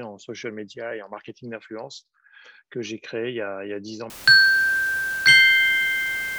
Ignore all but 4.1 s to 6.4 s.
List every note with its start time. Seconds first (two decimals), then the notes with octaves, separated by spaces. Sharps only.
4.28 G6
5.26 G6 C7 G7